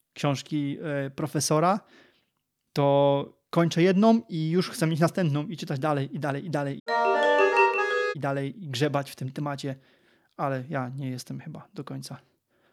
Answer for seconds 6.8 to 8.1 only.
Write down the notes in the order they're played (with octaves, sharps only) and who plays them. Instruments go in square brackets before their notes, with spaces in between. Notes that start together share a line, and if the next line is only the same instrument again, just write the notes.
[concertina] A#3 A#4 [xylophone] D#5
[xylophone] G4
[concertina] D4 D5
[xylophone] B4
[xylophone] G4 [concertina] G#4 G#5
[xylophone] G4 [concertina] A#4 A#5
[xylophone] G4 [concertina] G#4 G#5
[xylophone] B4